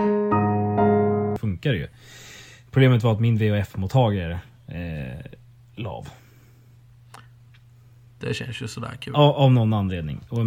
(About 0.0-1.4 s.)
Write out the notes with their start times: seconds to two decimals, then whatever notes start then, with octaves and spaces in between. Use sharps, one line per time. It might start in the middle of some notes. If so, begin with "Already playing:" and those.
Already playing: G#3 A#5
0.31 G#2 A#5 D#6
0.78 G#3 F5 A#5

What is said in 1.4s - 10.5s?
funkar det ju. Problemet var att min VHF-mottagare eh, lav. Det känns ju sådär kul. Ja, av någon anledning. Och,